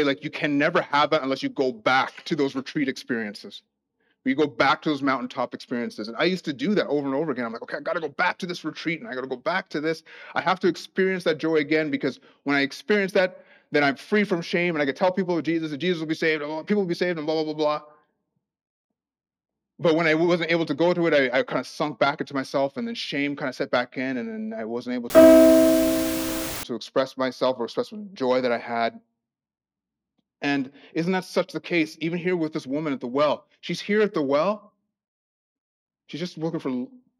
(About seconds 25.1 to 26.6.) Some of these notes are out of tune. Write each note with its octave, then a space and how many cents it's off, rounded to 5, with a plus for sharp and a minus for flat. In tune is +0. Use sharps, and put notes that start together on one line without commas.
C4 +0 E4 -35